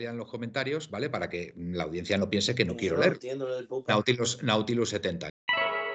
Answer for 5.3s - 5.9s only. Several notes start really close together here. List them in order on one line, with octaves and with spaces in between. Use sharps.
B5 E5 C#5 A#4 G#4